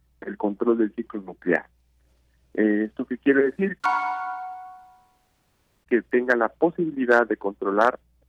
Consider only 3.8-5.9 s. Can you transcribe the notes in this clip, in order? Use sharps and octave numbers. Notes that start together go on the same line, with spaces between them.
F#5 A#5 B5 C#6 F6 F#6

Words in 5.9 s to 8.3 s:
Que tenga la posibilidad de controlar